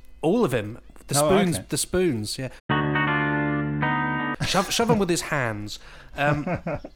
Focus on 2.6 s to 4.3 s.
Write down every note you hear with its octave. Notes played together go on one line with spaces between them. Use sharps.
D2 D3 D#4 F#4
D#4 F#4
D4 F4
B3 D#4
D3